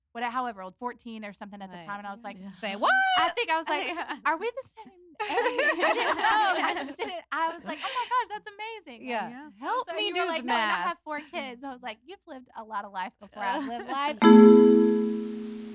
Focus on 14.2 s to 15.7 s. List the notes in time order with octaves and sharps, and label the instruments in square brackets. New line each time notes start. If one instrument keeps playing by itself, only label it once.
[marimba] A3 B3 E4 G#4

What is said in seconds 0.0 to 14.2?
what, however old, fourteen or something at the Right. time, and I was like, Yeah. Say what? I think I was like, Yeah. are we the same? age? I didn't know. I just didn't. I was like, oh my gosh, that's amazing. Yeah. Yeah. Help So me you do were like, the no, and I have four kids. I was like, you've lived a lot of life before I've lived life.